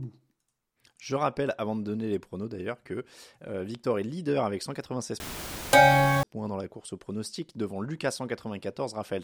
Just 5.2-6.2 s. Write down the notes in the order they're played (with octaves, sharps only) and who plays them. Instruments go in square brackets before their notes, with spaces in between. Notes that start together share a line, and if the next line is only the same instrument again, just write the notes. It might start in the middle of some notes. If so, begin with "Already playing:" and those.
[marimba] C#3 F5 [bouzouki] C#4 [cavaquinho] G5 [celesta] G#5 G6 C#7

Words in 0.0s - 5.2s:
bout. Je rappelle, avant de donner les pronos d'ailleurs, que euh, Victor est leader avec 196